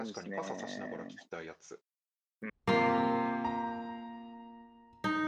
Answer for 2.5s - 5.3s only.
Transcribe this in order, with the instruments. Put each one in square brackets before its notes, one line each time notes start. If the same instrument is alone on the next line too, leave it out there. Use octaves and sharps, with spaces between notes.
[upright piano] C3 [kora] A#3 F4
[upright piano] A#5
[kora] D#4